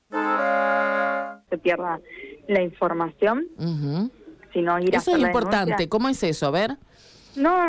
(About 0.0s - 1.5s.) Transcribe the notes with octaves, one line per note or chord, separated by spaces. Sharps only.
G#3 C4 D#4 A4
C#4 D5 F5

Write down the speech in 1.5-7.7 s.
se pierda la información, sino ir eso a es importante. ¿Cómo es eso? A ver. No,